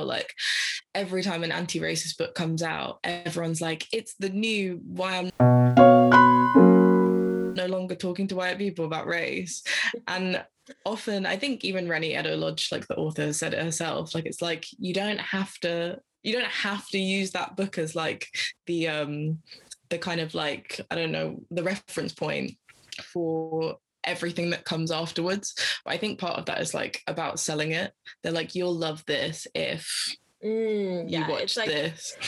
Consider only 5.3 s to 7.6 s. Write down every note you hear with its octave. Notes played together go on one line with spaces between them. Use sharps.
B2
B2 C#5 F5
B5 C6 F#6
F#3 A#3 C#4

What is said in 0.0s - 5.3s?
Like, every time an anti racist book comes out, everyone's like, it's the new why I'm